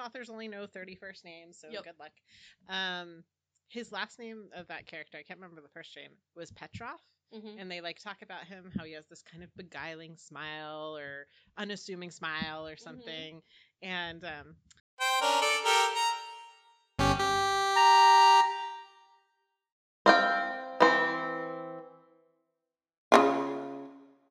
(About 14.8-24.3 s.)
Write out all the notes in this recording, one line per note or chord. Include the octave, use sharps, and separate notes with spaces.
C5 G5
C#4 D4 A#4
A4 D5
G4 A4 A#4
A#5
G1 C#4 G4
G4
A#5
C4 F5 G5
E3 C4
C#3 E3 F4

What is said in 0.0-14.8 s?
authors only know thirty first names, so Yep. good luck. Um, his last name of that character, I can't remember the first name, was Petrov. Mm-hmm. and they like talk about him how he has this kind of beguiling smile or unassuming smile or something and um